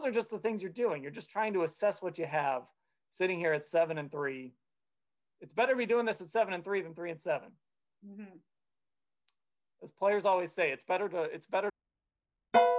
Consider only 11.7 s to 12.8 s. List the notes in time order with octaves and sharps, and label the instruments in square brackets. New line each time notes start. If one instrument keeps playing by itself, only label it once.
[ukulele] B4 F5 B5